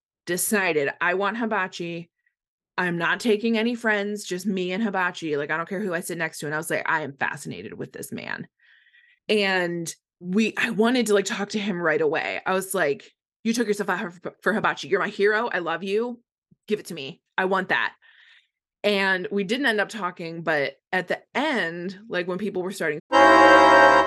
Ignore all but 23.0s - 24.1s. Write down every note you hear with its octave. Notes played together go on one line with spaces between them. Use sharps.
D#2 C#4 E4 C5 A#5 G6